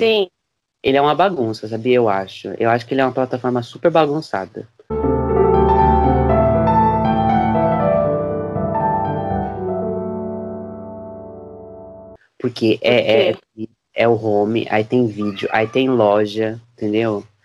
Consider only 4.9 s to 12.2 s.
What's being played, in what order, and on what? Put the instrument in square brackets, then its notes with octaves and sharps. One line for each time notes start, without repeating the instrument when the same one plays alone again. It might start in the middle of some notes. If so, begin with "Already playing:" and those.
Already playing: [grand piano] D2 A4
C3 A4
F#3 A4
G4
A4
D2 G5
A5
D2 G5
C3 F#5
A2 E5
E3
A5
A3
A2 G5
A2 F#5
E3 E5
E5
G2 D5
D3
A3
G2 E5
A5
G2 G5
D3 G5
G2 F#5
F#3
E5
A3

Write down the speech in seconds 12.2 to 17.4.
Porque Por é, é, é, o home, aí tem vídeo, aí tem loja, entendeu?